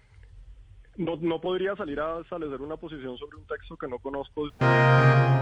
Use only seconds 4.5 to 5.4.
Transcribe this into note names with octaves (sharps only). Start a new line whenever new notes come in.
C3 A#3 F4 A#4 D#5 G5
C#3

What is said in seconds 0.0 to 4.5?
No, no podría salir a establecer una posición sobre un texto que no conozco y